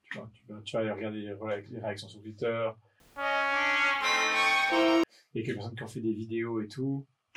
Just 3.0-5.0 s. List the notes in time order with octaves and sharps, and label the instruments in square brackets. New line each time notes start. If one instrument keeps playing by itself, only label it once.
[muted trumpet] C#4 [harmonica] D#5
[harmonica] D4
[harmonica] A3 D#4 [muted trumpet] C4 [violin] C6 B6
[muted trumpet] G5 [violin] C#6 D#6
[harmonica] A#3 C6 E6 [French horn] E4 [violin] C5 A#5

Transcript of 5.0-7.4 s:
et quelques personnes qui ont fait des vidéos et tout.